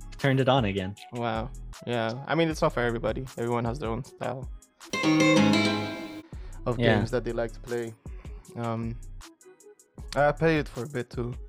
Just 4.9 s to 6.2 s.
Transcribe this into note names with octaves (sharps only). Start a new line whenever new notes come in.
C5
D#3 C#5
C5
G#2 C#4
E4
C4